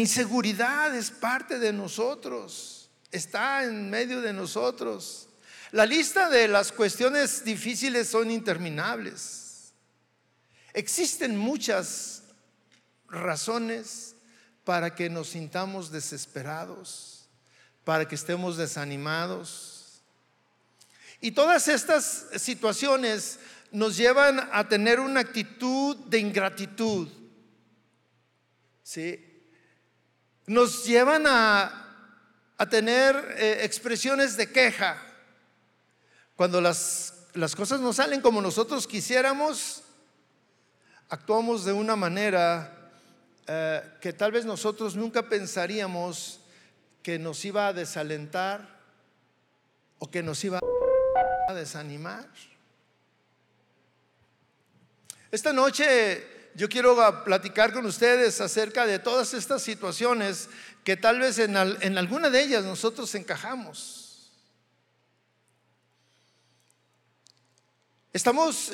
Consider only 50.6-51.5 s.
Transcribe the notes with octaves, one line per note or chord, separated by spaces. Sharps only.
B4
C5
F#5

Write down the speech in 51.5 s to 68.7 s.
a desanimar. Esta noche yo quiero platicar con ustedes acerca de todas estas situaciones que tal vez en, en alguna de ellas nosotros encajamos. Estamos